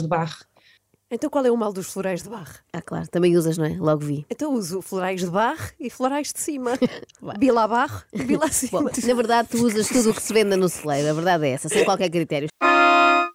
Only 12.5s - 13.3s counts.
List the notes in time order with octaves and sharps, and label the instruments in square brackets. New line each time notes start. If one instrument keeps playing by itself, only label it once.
[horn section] C#4 D#4 F4 [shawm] D#6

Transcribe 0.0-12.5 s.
de barro. Então qual é o mal dos florais de barro? Ah, claro, também usas, não é? Logo vi. Então uso florais de barro e florais de cima. bila barro e bila acima. Bom, na verdade, tu usas tudo o que se venda no celeiro, a verdade é essa, sem qualquer critério.